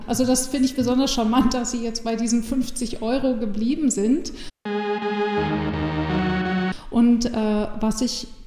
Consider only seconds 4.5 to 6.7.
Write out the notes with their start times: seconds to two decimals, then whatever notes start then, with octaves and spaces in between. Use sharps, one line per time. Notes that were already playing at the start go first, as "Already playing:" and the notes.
4.65 G#3
5.02 G#3
5.37 D#2
5.73 D#2
6.10 F#3
6.45 F#3